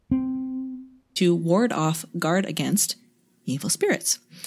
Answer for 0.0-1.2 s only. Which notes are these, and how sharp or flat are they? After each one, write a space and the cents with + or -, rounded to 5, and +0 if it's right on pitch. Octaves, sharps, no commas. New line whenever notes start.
C4 -10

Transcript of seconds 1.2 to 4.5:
to ward off, guard against evil spirits.